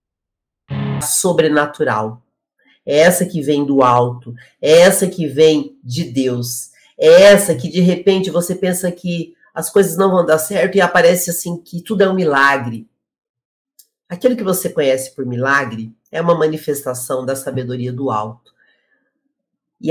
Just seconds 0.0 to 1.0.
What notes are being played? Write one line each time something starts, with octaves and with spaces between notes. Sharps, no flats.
C#3 F3 G#3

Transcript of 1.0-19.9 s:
sobrenatural. É essa que vem do alto, é essa que vem de Deus. É essa que de repente você pensa que as coisas não vão dar certo e aparece assim que tudo é um milagre Aquilo que você conhece por milagre é uma manifestação da sabedoria do alto. E